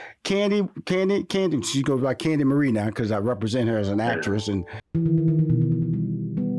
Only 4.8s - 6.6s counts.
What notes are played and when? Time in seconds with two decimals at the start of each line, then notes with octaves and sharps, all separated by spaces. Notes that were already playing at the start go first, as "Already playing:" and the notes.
4.95 E3
5.06 D#3
5.18 D#3
5.28 D#3
5.39 E3
5.50 B2
5.61 D#3
5.72 E3
5.82 E3
5.93 G3
6.37 G3 B3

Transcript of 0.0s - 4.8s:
Candy, Candy, Candy. She goes by Candy Marie now because I represent her as an actress and